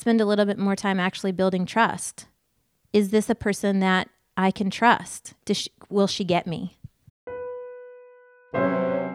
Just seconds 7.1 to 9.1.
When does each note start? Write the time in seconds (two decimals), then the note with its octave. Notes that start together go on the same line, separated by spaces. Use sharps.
7.27 B4
8.54 C3 F#3 C#4 B4 C5 E5